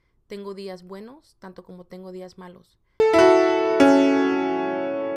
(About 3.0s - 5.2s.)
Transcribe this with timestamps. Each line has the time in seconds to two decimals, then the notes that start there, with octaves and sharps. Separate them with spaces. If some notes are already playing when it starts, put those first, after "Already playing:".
Already playing: A4
3.13 E4
3.19 F#4
3.80 C#4